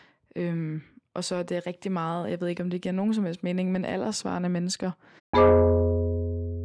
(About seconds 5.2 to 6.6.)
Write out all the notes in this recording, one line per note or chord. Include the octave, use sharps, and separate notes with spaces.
F2 B3 G#4 C5 D#5 D6